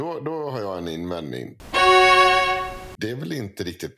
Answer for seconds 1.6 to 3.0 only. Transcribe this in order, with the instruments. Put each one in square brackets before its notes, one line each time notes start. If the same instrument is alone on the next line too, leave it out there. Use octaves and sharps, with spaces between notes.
[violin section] F#4 [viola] C#5